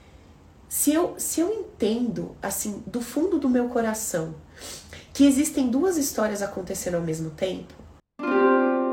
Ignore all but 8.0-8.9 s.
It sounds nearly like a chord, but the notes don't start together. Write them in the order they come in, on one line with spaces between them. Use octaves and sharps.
D4 F4 C4 G4